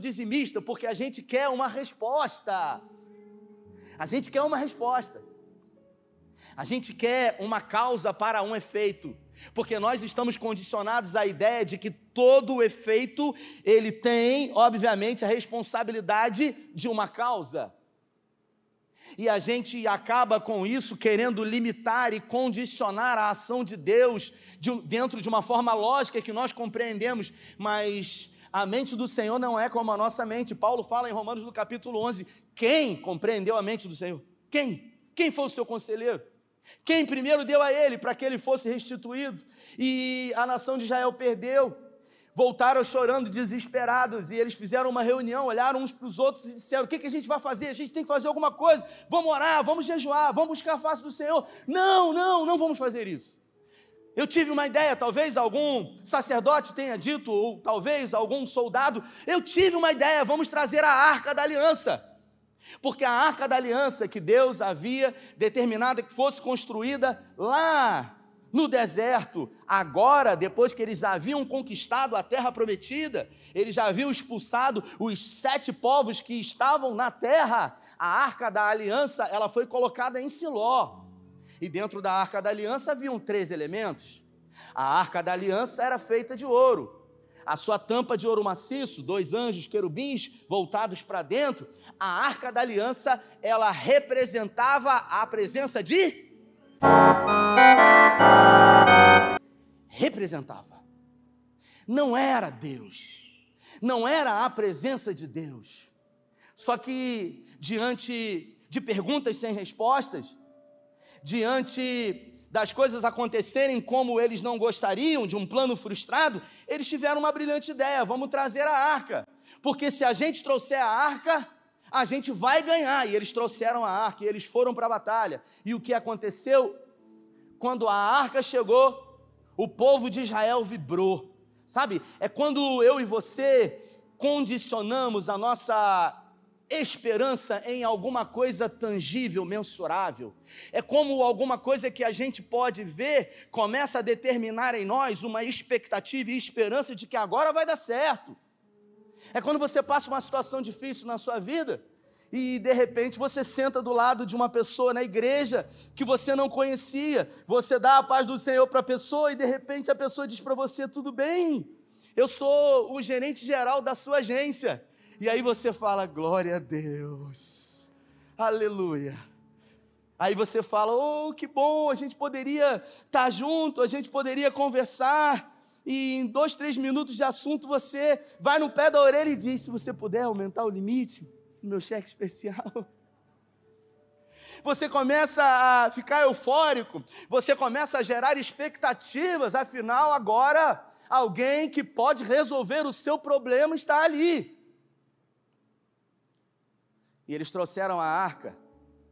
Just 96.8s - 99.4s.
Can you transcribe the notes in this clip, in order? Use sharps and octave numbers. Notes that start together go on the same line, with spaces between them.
F#2 D#3 F#3 A3 C#4
G#3 D#6
C4 B4 F#5 G5 F#6
A3 D4 F4 E5
A2 F3 G3 C#4 D#4 F#6
G2 F#3 B3 F#5 D#6 G6